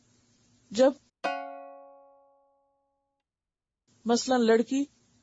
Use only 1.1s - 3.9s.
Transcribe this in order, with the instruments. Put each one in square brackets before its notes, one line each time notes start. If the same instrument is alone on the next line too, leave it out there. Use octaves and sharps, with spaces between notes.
[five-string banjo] C#4 F5 F#5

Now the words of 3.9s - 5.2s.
مثلا لڑکی